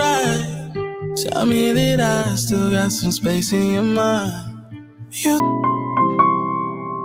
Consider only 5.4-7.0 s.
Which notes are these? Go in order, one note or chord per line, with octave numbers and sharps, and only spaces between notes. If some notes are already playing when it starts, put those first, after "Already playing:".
Already playing: B2 G#3 C#4 E4 B5
C6
E3 G3 C4 C6
C#6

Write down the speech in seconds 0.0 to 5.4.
right. Tell me that I still got some space in your mind. You